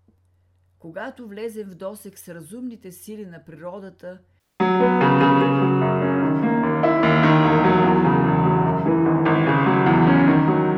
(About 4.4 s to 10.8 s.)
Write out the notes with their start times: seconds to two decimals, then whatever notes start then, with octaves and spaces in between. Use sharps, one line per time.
4.60 F#3
4.80 B3
5.01 C#3
5.21 C#3
5.41 C#3
5.62 F#3
5.81 F#2
6.02 C#4
6.22 D#3
6.42 A#3
6.63 D#2
6.83 E4
7.03 D#2
7.23 D#3
7.44 E1
7.64 F#3
7.84 E2
8.04 C#3
8.24 E1
8.45 F#3
8.65 F#2
8.86 E3
9.05 G#1
9.25 G#1
9.47 C#3
9.66 F#3
9.86 E2
10.07 C#4
10.27 D#3
10.47 F#3